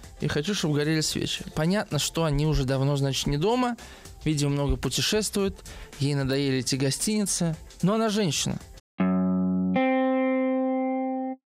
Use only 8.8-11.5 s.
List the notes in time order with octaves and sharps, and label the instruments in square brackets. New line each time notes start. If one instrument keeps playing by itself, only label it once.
[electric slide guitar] F#2
C4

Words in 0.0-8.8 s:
И хочу, чтобы горели свечи. Понятно, что они уже давно, значит, не дома. Видимо, много путешествуют. Ей надоели эти гостиницы. Но она женщина